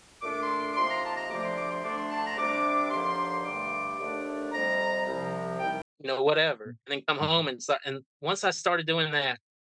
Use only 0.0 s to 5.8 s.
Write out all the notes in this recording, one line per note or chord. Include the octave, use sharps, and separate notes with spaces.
A#2 A3 D4 D6
C6
D6
C3 F3 A#3 D#4 C6
A#5
A5
A#5
D2 C3 F3 A3 D4 D6
C6
D6
C6
D2 D3 A3 D4 D6
C6
A5
A#5
C3 G3 D4 D6
D#2 D3 F3 A#3 C6
G2 D3 A3 D6
D#2 D3 A3 D4
F2 C3 G3 A#5
C2 C3 F3
D#3 G3 G5